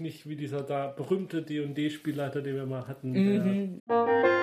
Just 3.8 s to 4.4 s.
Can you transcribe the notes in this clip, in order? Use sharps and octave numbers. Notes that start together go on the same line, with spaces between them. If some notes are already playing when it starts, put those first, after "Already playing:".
A#3 A#4
C4 A#4
F4 C5